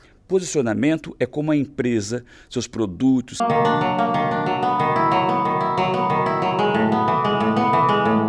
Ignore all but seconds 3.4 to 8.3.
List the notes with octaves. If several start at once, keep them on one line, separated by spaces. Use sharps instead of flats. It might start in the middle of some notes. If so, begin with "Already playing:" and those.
Already playing: F#3 A#3
D#3
D4
F#3
A#3
D#3
D4
F#3
B3
D#3
E4
F#3
B3
D#3
E4
F#3
B3
D#3
E4
F#3
G#3
A2
B3
E3
G#3
A2
B3
E3
G#3
A2